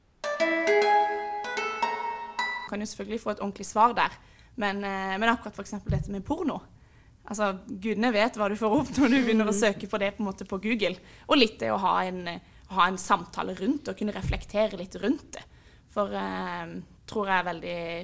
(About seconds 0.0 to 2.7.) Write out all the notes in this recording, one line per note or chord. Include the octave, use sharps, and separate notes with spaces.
D5
E4
G#4
G#5
B4
A4
A#5
B5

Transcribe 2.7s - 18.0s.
kan jo selvfølgelig få et ordentlig svar der. Men, men akkurat f.eks. dette med porno. Altså, Gudene vet hva du får opp når du begynner å søke på det på, måte på Google. Og litt det å ha en, ha en samtale rundt og kunne reflektere litt rundt det. For eh, tror jeg er veldig